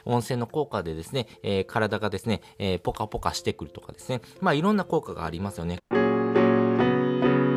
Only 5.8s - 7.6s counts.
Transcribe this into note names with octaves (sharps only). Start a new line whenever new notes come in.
A#2 F#3 C#4 G#4
A#2 F#3 C#4 G#4
C#3 F#3 B3
C#3 F#3 B3